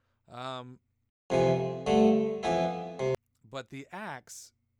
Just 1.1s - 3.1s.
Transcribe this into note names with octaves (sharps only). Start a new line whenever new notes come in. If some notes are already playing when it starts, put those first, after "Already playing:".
F2 C3 E3
G2 D3 A3
F2 E3 B3 E4
C3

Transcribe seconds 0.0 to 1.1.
Um,